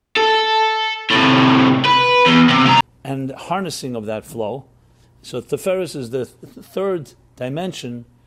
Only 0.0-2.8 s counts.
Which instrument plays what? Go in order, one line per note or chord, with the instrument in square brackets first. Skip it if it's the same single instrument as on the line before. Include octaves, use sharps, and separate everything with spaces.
[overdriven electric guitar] A4
A2 C3
B4
E2
C3
G#3 A#5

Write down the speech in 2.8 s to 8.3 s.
and harnessing of that flow. So Tiferet is the th- third dimension,